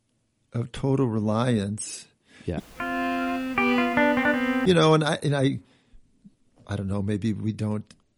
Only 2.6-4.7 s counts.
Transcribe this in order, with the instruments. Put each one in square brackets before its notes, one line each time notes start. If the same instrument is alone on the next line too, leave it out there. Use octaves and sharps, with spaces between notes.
[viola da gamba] C4 [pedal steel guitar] F4
[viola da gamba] B3 [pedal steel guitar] G4
[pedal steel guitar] F4
[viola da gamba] B3 [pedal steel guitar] D4
[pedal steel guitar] C4
D4
C4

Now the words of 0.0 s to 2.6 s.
of total reliance. Yeah.